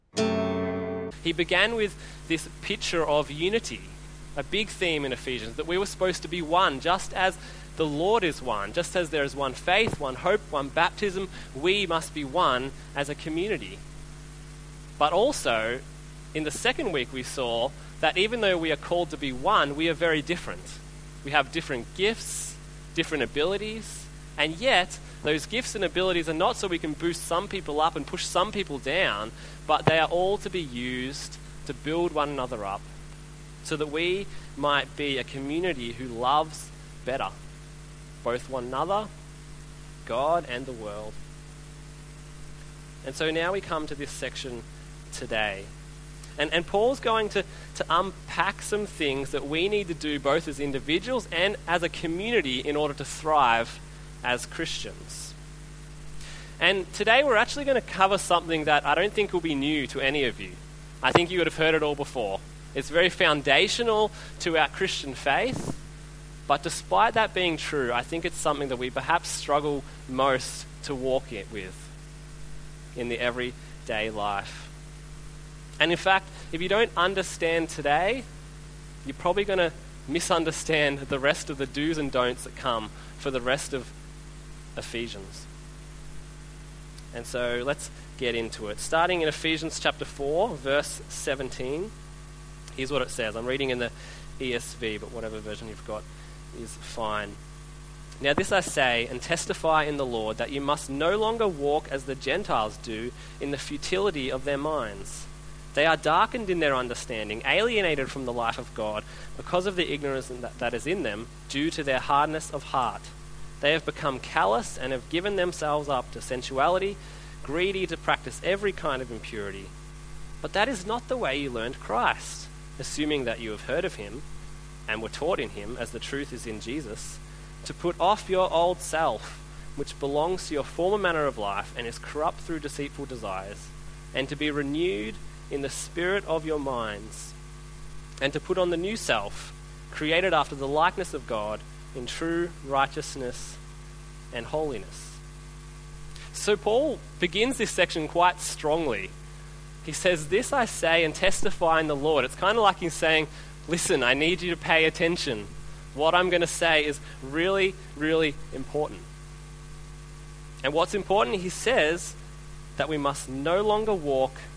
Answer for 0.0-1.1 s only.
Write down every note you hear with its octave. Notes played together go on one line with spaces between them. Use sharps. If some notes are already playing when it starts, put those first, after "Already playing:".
F#2 C3 A3 G4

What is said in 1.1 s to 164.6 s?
He began with this picture of unity, a big theme in Ephesians, that we were supposed to be one, just as the Lord is one. Just as there is one faith, one hope, one baptism, we must be one as a community. But also, in the second week, we saw that even though we are called to be one, we are very different. We have different gifts, different abilities, and yet those gifts and abilities are not so we can boost some people up and push some people down, but they are all to be used to build one another up so that we might be a community who loves better both one another, God, and the world. And so now we come to this section today. And, and Paul's going to, to unpack some things that we need to do both as individuals and as a community in order to thrive as Christians. And today we're actually going to cover something that I don't think will be new to any of you. I think you would have heard it all before. It's very foundational to our Christian faith. But despite that being true, I think it's something that we perhaps struggle most to walk it with in the everyday life. And in fact, if you don't understand today, you're probably going to misunderstand the rest of the do's and don'ts that come for the rest of Ephesians. And so let's get into it. Starting in Ephesians chapter 4, verse 17, here's what it says. I'm reading in the ESV, but whatever version you've got is fine. Now, this I say and testify in the Lord that you must no longer walk as the Gentiles do in the futility of their minds. They are darkened in their understanding, alienated from the life of God because of the ignorance that is in them due to their hardness of heart. They have become callous and have given themselves up to sensuality, greedy to practice every kind of impurity. But that is not the way you learned Christ, assuming that you have heard of him and were taught in him, as the truth is in Jesus, to put off your old self, which belongs to your former manner of life and is corrupt through deceitful desires, and to be renewed in the spirit of your minds, and to put on the new self, created after the likeness of God in true righteousness and holiness. So Paul begins this section quite strongly. He says, This I say and testify in the Lord. It's kind of like he's saying, Listen, I need you to pay attention. What I'm going to say is really, really important. And what's important, he says that we must no longer walk